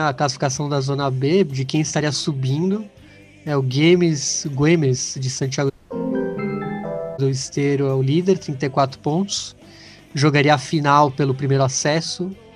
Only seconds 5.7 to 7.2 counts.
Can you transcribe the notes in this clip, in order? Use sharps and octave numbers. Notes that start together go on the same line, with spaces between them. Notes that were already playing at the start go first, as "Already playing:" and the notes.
F3 A3 C4 A#4 C5
G3 G4 B4 G6
D3 G#3 G4 E6 C7
E3 G5 G#5 A6
B4 D5 E5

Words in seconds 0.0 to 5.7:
a classificação da Zona B, de quem estaria subindo, é o Games, Guemes de Santiago